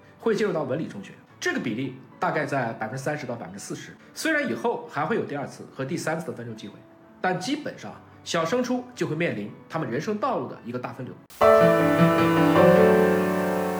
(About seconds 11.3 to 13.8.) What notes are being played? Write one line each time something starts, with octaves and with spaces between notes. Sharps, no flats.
A3 D5 E5
E3
G2
E3
E3
G2
F#3 C5 D5
A3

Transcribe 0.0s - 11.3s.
会进入到文理中学，这个比例大概在百分之三十到百分之四十。虽然以后还会有第二次和第三次的分流机会，但基本上。小升初就会面临他们人生道路的一个大分流，